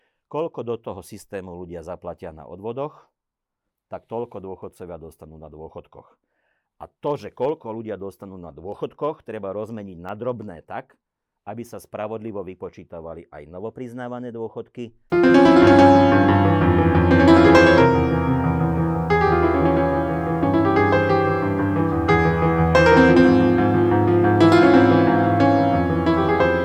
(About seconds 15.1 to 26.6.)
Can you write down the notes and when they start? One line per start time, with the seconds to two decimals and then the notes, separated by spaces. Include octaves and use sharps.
15.12 F3 F4
15.23 C4
15.29 F3
15.34 C#4
15.45 F3 E4
15.56 F4
15.62 G2
15.67 C#4
15.78 G2 C#4
15.95 F3
16.12 G2
16.28 G2
16.45 E3
16.61 F2
16.78 E3
16.95 F2
17.11 E3 C4
17.20 C#4
17.28 E3 E4
17.36 F4
17.44 E3 G#4
17.55 C5
17.61 E3
17.66 C#5
17.77 C3 A#4
17.95 E2
18.11 E3
18.27 C3
18.44 E2
18.61 E2
18.77 E3
18.94 E2
19.10 E2 G#4
19.21 G4
19.27 E2
19.32 F4
19.43 E3 E4
19.54 C#4
19.60 E3
19.65 C#4
19.77 E3 C#4
19.93 E3
20.10 E3
20.26 E3
20.42 G2 C#4
20.54 E4
20.59 G2
20.65 G4
20.76 G2 G#4
20.92 E3 C5
21.09 E3 G4
21.26 E3
21.42 G2
21.59 G2
21.76 E3
21.92 E2
22.08 E2 G#4
22.25 E3
22.42 E3
22.58 E2
22.75 E3 C5
22.86 A#4
22.92 E3
22.97 C4
23.08 F3
23.16 C4
23.24 G#2
23.41 F3
23.58 G#2
23.74 F3
23.91 G#2
24.07 F3
24.24 G#2
24.40 E3 E4
24.52 F4
24.57 G#2
24.63 C#4
24.74 G#2 C4
24.91 E3
25.07 G#2
25.23 G#2
25.40 E3 C#4
25.57 E3
25.73 F2
25.90 E3
26.06 E3 E4
26.17 G4
26.23 E3
26.29 G#4
26.39 F2 C5